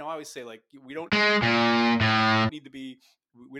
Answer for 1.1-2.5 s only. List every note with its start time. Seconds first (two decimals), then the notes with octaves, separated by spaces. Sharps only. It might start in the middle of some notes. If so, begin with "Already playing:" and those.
1.13 G#3
1.42 A#2
2.01 A2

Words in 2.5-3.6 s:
need to be we